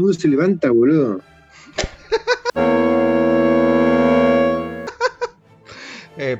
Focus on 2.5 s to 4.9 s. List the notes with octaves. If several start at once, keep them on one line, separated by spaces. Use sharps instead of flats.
E2 A#3 E4 C#5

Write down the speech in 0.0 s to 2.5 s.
mundo se levanta, boludo.